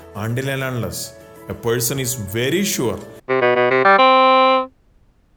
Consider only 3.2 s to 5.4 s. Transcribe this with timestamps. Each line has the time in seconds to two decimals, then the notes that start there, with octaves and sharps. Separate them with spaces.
3.29 C3
3.41 B2
3.55 B2
3.71 C3
3.85 G3
3.98 C4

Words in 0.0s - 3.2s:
until and unless a person is very sure